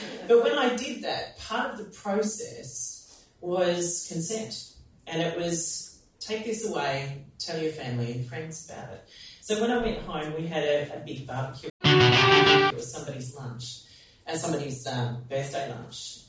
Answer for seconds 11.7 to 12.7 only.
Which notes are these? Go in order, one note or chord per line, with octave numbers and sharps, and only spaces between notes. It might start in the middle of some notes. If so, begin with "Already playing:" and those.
D3 F#4
B2
B2
C3 G4
D3
D3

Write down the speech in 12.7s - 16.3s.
It was somebody's lunch, uh, somebody's um, birthday lunch.